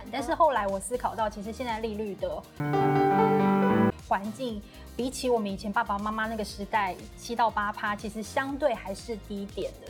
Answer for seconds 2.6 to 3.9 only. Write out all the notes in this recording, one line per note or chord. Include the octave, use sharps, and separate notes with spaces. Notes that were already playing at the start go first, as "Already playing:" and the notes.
Already playing: D3
G4
D3
G4
G3
A4
G3
B4
A2